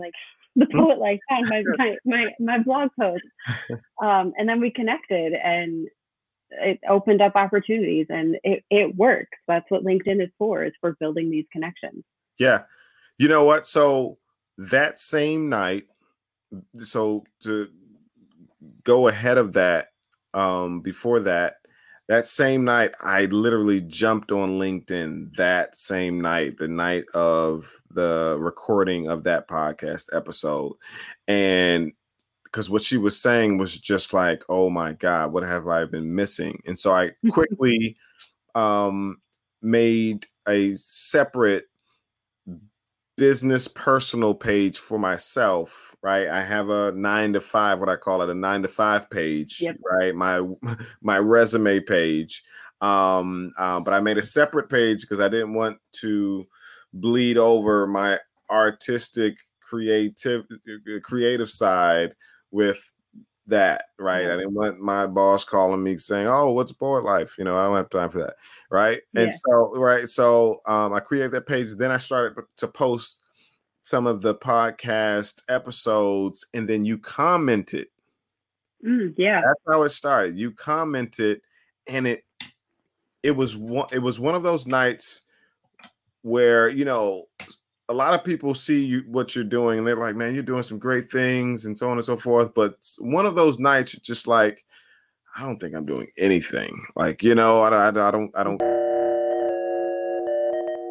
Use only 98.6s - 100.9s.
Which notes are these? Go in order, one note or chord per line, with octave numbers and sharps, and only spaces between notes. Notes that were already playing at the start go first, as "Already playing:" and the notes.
Already playing: F4 A#4 D5 D#5 F#5
D#5
D5
C#5
D5
D#5
D#5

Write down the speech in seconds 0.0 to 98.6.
Like the poet like found my, my, my, my blog post. Um, and then we connected and it opened up opportunities and it, it works. That's what LinkedIn is for, is for building these connections. Yeah. You know what? So that same night, so to go ahead of that, um, before that, that same night, I literally jumped on LinkedIn that same night, the night of the recording of that podcast episode. And because what she was saying was just like, oh my God, what have I been missing? And so I quickly um, made a separate business personal page for myself right? I have a nine to five what i call it a nine to five page Yep. right? My my resume page. Um, um but i made a separate page because i didn't want to bleed over my artistic creative creative side with that right i didn't want my boss calling me saying oh what's board life you know i don't have time for that right and so right so um i created that page then i started to post some of the podcast episodes and then you commented. Mm, yeah. That's how it started. You commented and it it was one it was one of those nights where you know a lot of people see you what you're doing and they're like man you're doing some great things and so on and so forth but one of those nights just like i don't think i'm doing anything like you know i, I, I don't i don't